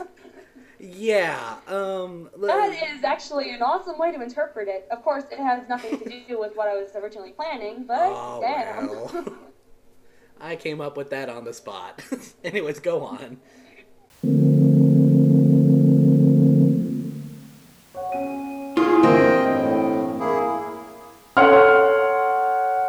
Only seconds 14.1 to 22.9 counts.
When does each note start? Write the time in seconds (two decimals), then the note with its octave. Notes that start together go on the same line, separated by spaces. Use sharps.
14.23 D3 F3 A3 A#3 C4
17.94 C#5 F#5
18.12 C#4 D#7
18.77 E4 F4 G#4
19.03 G2 E3 A#3 C4 D#5 G5
19.52 A2
20.20 A#3 E4 G#4
21.37 A4 C#5 F#5 C6 F6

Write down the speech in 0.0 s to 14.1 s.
Yeah, um. that is actually an awesome way to interpret it. Of course, it has nothing to do with what I was originally planning, but Oh, damn. I came up with that on the spot. Anyways, go on.